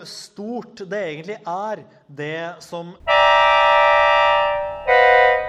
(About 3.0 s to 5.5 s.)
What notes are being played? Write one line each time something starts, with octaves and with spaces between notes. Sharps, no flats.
D5 E5 G5 G#5 A#5
B4 C5 D#5 F5 F#5 B5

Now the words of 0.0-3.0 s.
stort det egentlig er, det som